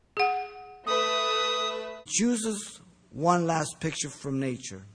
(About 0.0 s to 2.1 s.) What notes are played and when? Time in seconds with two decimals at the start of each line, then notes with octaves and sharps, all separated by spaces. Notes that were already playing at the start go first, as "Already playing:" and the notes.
0.17 G#4 F#5
0.87 A3 B4 E5 D#6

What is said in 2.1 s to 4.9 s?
chooses one last picture from nature.